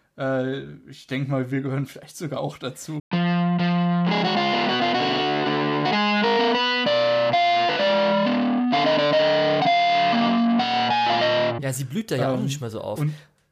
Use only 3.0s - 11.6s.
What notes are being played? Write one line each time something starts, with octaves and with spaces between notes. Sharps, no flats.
F3
F3
G#3 G#4
F#4
F4
B3
F#4
F4
F#4
D3
D3
F#4
G#3 G#4
A#4
B3
B4
B2 D5
F4 F5
B4
G#3 D5
B3
D3 F5
D#5
D5
D#5
D3
F#5
F#3 F5
A#3
A#2 F#5
G#5
F4 F5
D#5